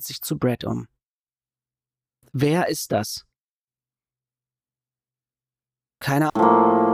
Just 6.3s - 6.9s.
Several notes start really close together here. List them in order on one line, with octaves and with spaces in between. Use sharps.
A2 F3 A#3